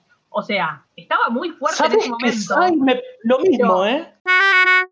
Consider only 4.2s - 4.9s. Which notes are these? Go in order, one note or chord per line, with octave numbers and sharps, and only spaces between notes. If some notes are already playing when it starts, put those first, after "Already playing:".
F#4
G4
F#4
F#4